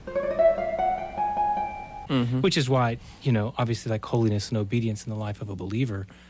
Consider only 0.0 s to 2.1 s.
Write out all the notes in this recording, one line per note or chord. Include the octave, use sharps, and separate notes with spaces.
C5
C#5
D5
D#5
E5
F5
F#5
G5
G#5
G#5
G5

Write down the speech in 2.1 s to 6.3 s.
Mm-hmm. Which is why you know obviously like holiness and obedience in the life of a believer